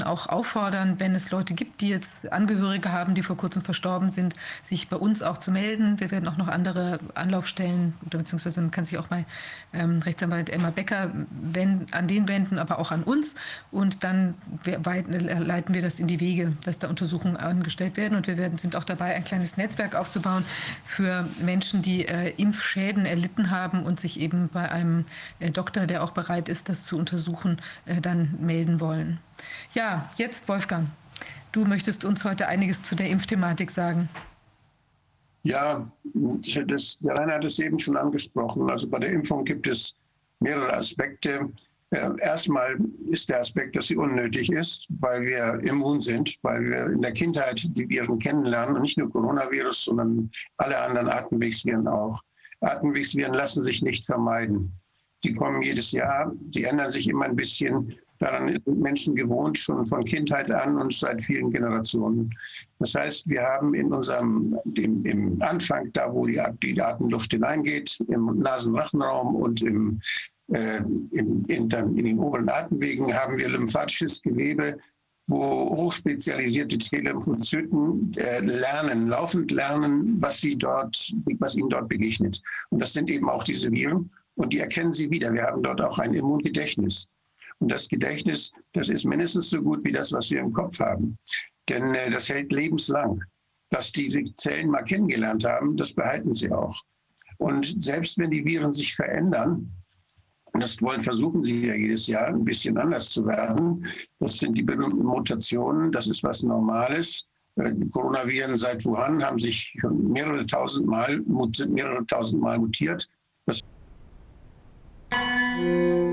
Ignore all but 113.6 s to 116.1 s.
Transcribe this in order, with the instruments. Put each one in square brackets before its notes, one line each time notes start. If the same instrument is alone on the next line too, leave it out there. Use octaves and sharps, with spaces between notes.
[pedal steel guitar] B3 B5
[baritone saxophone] F3